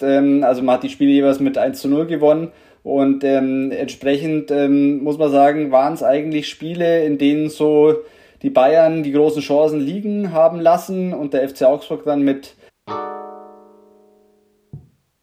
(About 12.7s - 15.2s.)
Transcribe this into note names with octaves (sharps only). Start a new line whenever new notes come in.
G#3 D#4 F#4 A4 D5 F#5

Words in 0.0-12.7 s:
Ähm, also man hat die Spiele jeweils mit 1 zu 0 gewonnen. Und ähm, entsprechend ähm, muss man sagen, waren es eigentlich Spiele, in denen so die Bayern die großen Chancen liegen haben lassen und der FC Augsburg dann mit